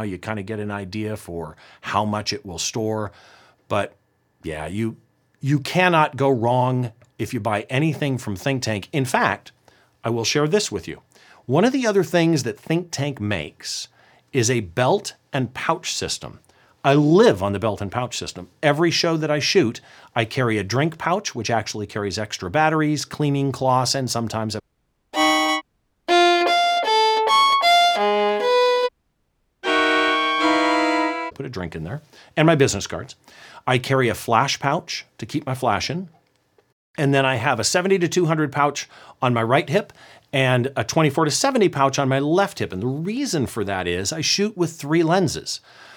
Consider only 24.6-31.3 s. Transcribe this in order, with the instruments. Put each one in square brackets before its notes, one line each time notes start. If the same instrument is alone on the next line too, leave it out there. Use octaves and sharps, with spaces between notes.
[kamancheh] D#4 G5 [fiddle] B5 C#6
[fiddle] F4
F5
A4
C#6
F5
G#3
B4
[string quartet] D#4 A#4 E5 [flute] F#4 [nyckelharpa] G5 C#6
[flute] D#4 [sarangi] E4 [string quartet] B4 F5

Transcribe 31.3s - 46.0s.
put a drink in there, and my business cards. I carry a flash pouch to keep my flash in. And then I have a 70 to 200 pouch on my right hip and a 24 to 70 pouch on my left hip. And the reason for that is I shoot with three lenses.